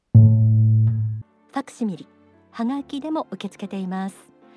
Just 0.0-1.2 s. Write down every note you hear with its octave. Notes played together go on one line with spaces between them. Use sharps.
A2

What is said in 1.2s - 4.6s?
ファクシミリはがきでも受け付けています。